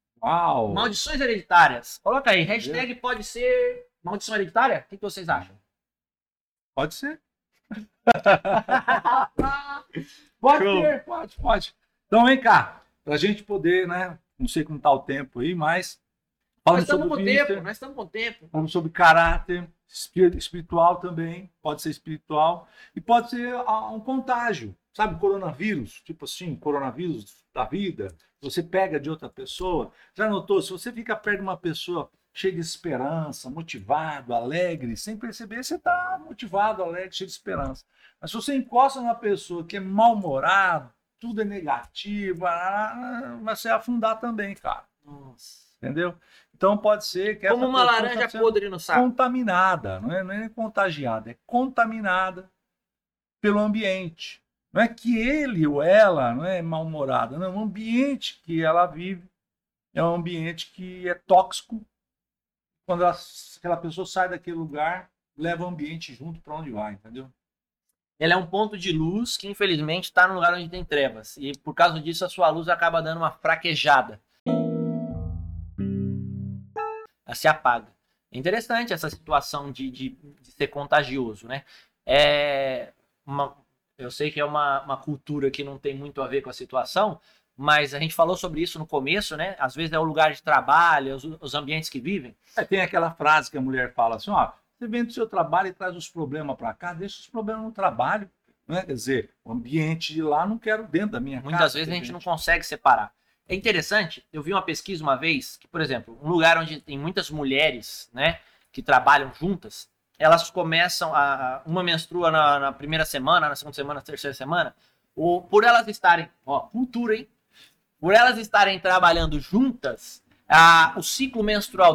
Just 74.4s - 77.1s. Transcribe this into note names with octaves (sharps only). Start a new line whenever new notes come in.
E3 A#3 B3 C#4 A#4 E5
G#1 E2
G2 C3 G3
A4 G#5 A5 E6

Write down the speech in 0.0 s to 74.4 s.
Uau! Maldições hereditárias. Coloca aí. Hashtag pode ser maldição hereditária. O que, que vocês acham? Pode ser. pode ser, pode, pode. Então vem cá, para a gente poder, né? Não sei como está o tempo aí, mas. Nós estamos com tempo, nós estamos com tempo. Falamos sobre caráter espiritual também, pode ser espiritual, e pode ser um contágio. Sabe, coronavírus, tipo assim, coronavírus da vida, você pega de outra pessoa. Já notou? Se você fica perto de uma pessoa cheia de esperança, motivado, alegre, sem perceber, você está motivado, alegre, cheio de esperança. Mas se você encosta numa pessoa que é mal-humorado, tudo é negativo, ah, vai se afundar também, cara. Nossa. Entendeu? Então pode ser que Como uma laranja tá podre no saco. Contaminada, não é, não é contagiada, é contaminada pelo ambiente. Não é que ele ou ela não é mal-humorada, não, o ambiente que ela vive é um ambiente que é tóxico. Quando ela, aquela pessoa sai daquele lugar, leva o ambiente junto para onde vai, entendeu? ela é um ponto de luz que infelizmente está no lugar onde tem trevas. E por causa disso a sua luz acaba dando uma fraquejada,